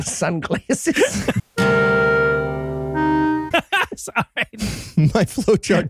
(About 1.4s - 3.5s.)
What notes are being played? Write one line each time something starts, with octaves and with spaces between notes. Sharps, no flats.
D2 C3 G3 A#4
D#4